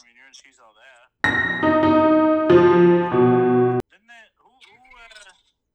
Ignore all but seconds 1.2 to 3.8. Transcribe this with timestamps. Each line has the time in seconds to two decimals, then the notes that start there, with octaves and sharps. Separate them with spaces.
1.24 A#6
1.63 D#4
1.83 D#4
2.50 F3
3.12 B2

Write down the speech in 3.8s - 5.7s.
Didn't that? Who who uh,